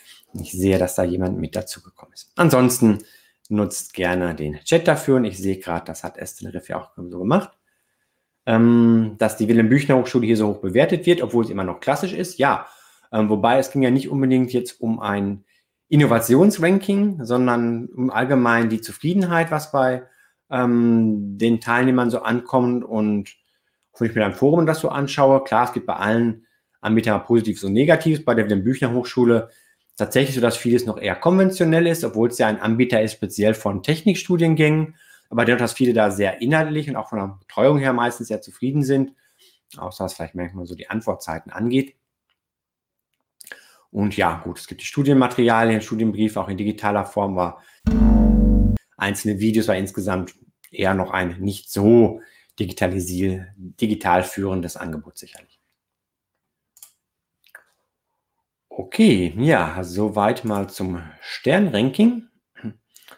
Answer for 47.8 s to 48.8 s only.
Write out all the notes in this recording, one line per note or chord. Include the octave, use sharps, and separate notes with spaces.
G1 A3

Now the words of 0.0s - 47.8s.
Ich sehe, dass da jemand mit dazugekommen ist. Ansonsten nutzt gerne den Chat dafür. Und ich sehe gerade, das hat Estelriff ja auch so gemacht, ähm, dass die Wilhelm-Büchner-Hochschule hier so hoch bewertet wird, obwohl es immer noch klassisch ist. Ja, ähm, wobei es ging ja nicht unbedingt jetzt um ein Innovationsranking, sondern um allgemein die Zufriedenheit, was bei ähm, den Teilnehmern so ankommt. Und wenn ich mir dann Forum das so anschaue, klar, es gibt bei allen Anbietern Positives und Negatives. Bei der Wilhelm-Büchner-Hochschule tatsächlich so, dass vieles noch eher konventionell ist, obwohl es ja ein Anbieter ist, speziell von Technikstudiengängen. Aber dennoch, dass viele da sehr inhaltlich und auch von der Betreuung her meistens sehr zufrieden sind, außer was vielleicht manchmal so die Antwortzeiten angeht. Und ja, gut, es gibt die Studienmaterialien, Studienbriefe auch in digitaler Form, war